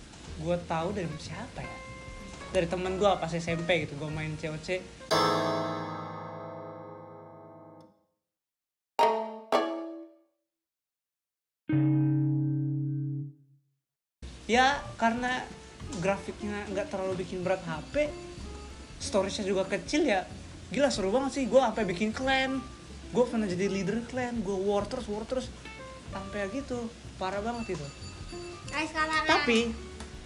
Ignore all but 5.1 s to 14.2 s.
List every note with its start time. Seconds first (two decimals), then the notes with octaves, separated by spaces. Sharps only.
5.11 E2 G#2 D#3 A3 E4 A4
8.99 A3 D#5 A#5
9.52 E4 C#5 D5
11.69 C#3 D#4